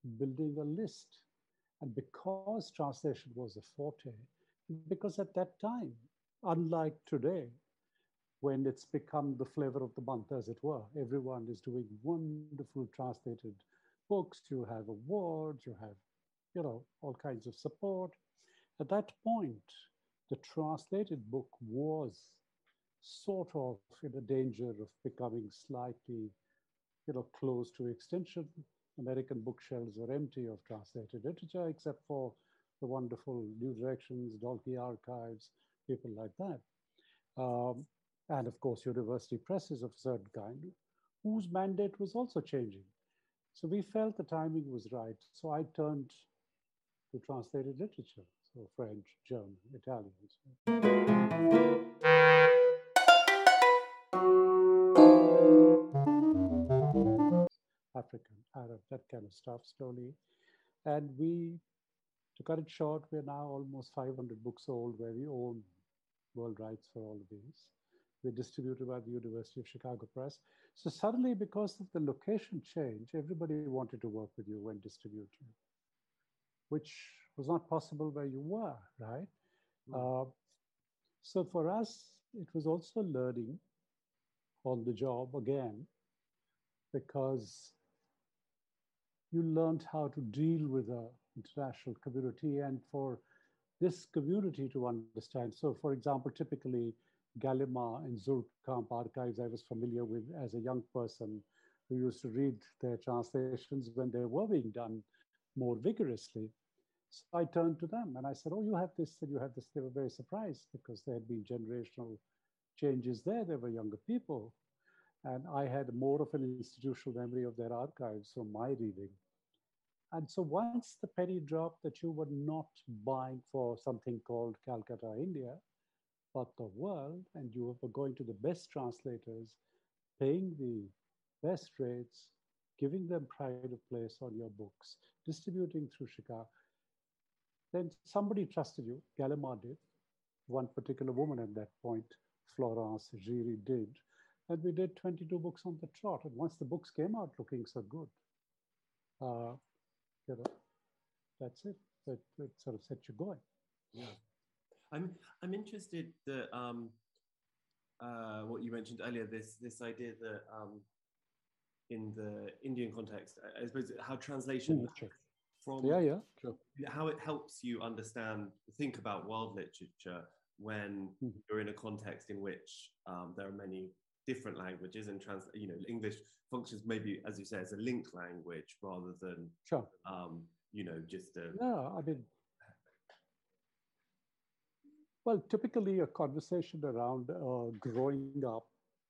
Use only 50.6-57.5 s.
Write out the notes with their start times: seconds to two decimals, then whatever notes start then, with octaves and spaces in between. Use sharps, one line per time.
50.67 A#3
50.82 G#3 A#3 F4 F#4 G#4 B4
51.07 C3 F3 G#3
51.31 E3
51.51 D3 A#3 F4 B4
52.03 D#3 B4
52.96 F#5
53.08 F5
53.28 G4
53.47 F#5
53.62 B4
54.13 F#3 F#4
54.95 E3 F3 D#4 C5
55.94 C#3
56.06 D4
56.21 D#4
56.33 F#2
56.48 E2
56.69 C3
56.81 D3
56.93 C2
57.04 A2
57.18 D4
57.30 F3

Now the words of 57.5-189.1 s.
African, Arab, that kind of stuff slowly. And we, to cut it short, we're now almost 500 books old where we own world rights for all of these. We're distributed by the University of Chicago Press. So suddenly, because of the location change, everybody wanted to work with you and distribute you, which was not possible where you were, right? Mm. Uh, so for us, it was also learning on the job again, because you learned how to deal with the international community and for this community to understand. So for example, typically Gallimard and Suhrkamp archives I was familiar with as a young person who used to read their translations when they were being done more vigorously. So I turned to them and I said, oh, you have this and you have this. They were very surprised because there had been generational changes there. They were younger people. And I had more of an institutional memory of their archives from my reading. And so once the penny dropped that you were not buying for something called Calcutta, India, but the world, and you were going to the best translators, paying the best rates, giving them pride of place on your books, distributing through Chicago, then somebody trusted you. Gallimard did. One particular woman at that point, Florence Giry, did. And we did 22 books on the trot. And once the books came out looking so good, uh, you know, that's it. It, it sort of set you going. Yeah. I'm, I'm interested that um, uh, what you mentioned earlier, this, this idea that um, in the Indian context, I suppose how translation mm, from yeah, yeah, sure. how it helps you understand, think about world literature when mm-hmm. you're in a context in which um, there are many different languages and trans you know english functions maybe as you say as a link language rather than sure um you know just a yeah i mean well typically a conversation around uh, growing up